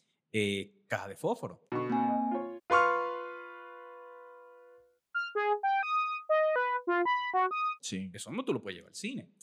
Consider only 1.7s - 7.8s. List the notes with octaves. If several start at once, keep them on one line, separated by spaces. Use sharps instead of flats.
B2 D3 C#6
A#3 C4 G#5
D#5
F4 C#5
F4 B4 C6 C#6 F6
F6
G#4
G5
D#6
D#5
B4
F4
B5
F#4
D#6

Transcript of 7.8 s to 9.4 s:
sí. Eso mismo tú lo puedes llevar al cine.